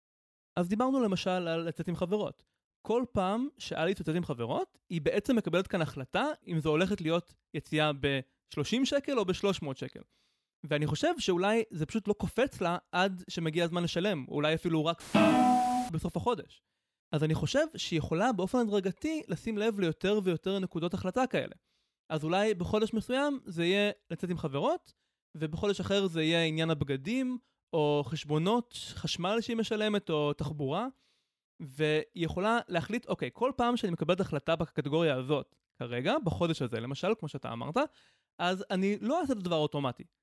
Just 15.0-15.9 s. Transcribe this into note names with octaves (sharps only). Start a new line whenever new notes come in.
G#3 D#4 E5
B3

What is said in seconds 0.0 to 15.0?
אז דיברנו למשל על לצאת עם חברות. כל פעם שאליס יוצאת עם חברות, היא בעצם מקבלת כאן החלטה אם זו הולכת להיות יציאה ב-30 שקל או ב-300 שקל. ואני חושב שאולי זה פשוט לא קופץ לה עד שמגיע הזמן לשלם, אולי אפילו רק